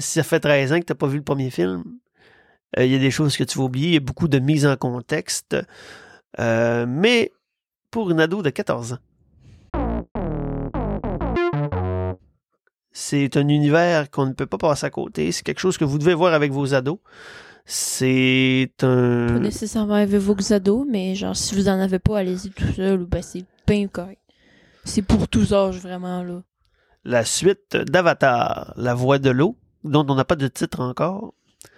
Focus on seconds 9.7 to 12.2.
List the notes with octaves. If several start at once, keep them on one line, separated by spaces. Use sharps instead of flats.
A#1
D#1
G#1
E1
A#1
F4
D3
F#2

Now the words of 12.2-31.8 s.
c'est un univers qu'on ne peut pas passer à côté. C'est quelque chose que vous devez voir avec vos ados. C'est Pas un. nécessairement avec vos ados, mais genre, si vous en avez pas, allez-y tout seul, ou ben c'est bien correct. C'est pour tous âges, vraiment, là. la suite d'Avatar, La Voix de l'eau, dont on n'a pas de titre encore,